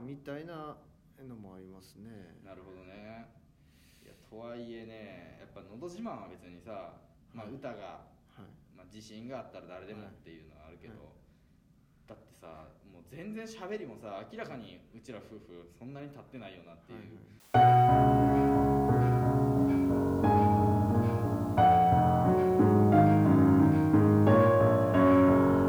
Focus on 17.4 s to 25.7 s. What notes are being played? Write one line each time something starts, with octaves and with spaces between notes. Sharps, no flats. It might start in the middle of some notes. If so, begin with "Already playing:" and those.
B2 F#5
C#2
C#3
C#2
B2
C#2
F#2
F#1
G#2 G#5
A#1
A#2
A#1
F2 F#5
F1
F#3
G#2
D#3 F5
F#2
D#3
G#2
A#2 C#5
A#1
F#2 C#5
F#1